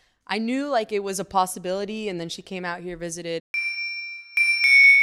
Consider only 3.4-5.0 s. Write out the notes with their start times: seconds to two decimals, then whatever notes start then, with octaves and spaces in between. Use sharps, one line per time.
3.54 D7
4.37 D7
4.64 C#7
4.84 C#7